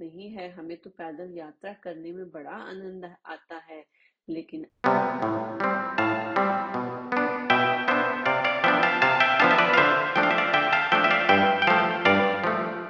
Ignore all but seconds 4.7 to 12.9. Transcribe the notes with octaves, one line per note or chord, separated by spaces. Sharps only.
C3 G3 B3
A2
G3 C4
A2 F5 A5
G3 C4
B2
B3 D4
B2 E5 G5
B3 D4 C5 E5
C3 D5 F5
D5 F5
F3 B3 D4 E5 G5
F5 A5
C3 F5 A5
E5 G5
F3 B3 D4 F5 A5
E5
B4 D5
F5
D3 C5 E5
F3 A3 D4 G5
F5
E5
D5 F5
D3 E5 G5
F5 A5
F3 A3 D4 E5 G5
E5
D5 F5
G2 E5 G5
G5
F3 A3 F5 A5
G2 D5 F5
F3 A3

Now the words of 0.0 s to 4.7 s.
नहीं है, हमें तो पैदल यात्रा करने में बड़ा आनंद आता है। लेकिन